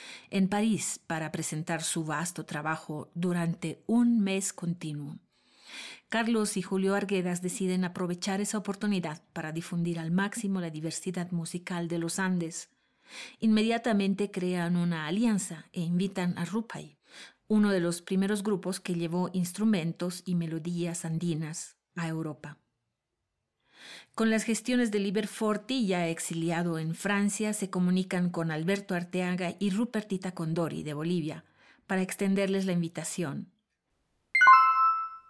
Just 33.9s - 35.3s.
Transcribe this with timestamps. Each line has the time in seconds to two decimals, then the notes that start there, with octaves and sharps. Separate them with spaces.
34.35 C7
34.41 F#6
34.47 C6
34.53 E6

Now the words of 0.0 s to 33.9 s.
en París para presentar su vasto trabajo durante un mes continuo. Carlos y Julio Arguedas deciden aprovechar esa oportunidad para difundir al máximo la diversidad musical de los Andes. Inmediatamente crean una alianza e invitan a Rupay, uno de los primeros grupos que llevó instrumentos y melodías andinas a Europa. Con las gestiones de Liber Forti, ya exiliado en Francia, se comunican con Alberto Arteaga y Rupertita Condori de Bolivia para extenderles la invitación.